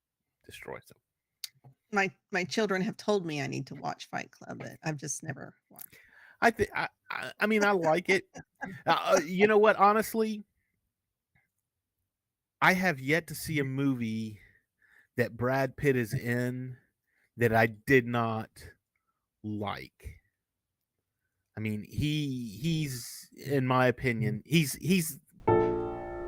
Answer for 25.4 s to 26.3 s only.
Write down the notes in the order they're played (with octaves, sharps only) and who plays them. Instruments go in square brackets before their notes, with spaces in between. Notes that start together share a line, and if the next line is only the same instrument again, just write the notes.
[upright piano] A#1 A4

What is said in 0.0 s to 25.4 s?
destroy. So my my children have told me I need to watch Fight Club, but I've just never watched. I think I, I mean I like it. Uh, you know what? Honestly, I have yet to see a movie that Brad Pitt is in that I did not like. I mean, he he's in my opinion, he's he's